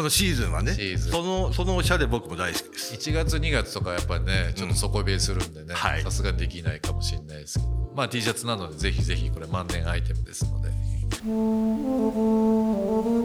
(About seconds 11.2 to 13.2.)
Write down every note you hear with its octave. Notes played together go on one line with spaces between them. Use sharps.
A3
D4
C4
A3
A3
G3
A3
A#3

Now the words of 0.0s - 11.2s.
このシーズンはね。シーズン。そのそのおしゃれ僕も大好きです。1月2月とかやっぱりねちょっと底冷えするんでね。はい。さすがにできないかもしれないですけど。まあ T シャツなのでぜひぜひこれ万年アイテムですので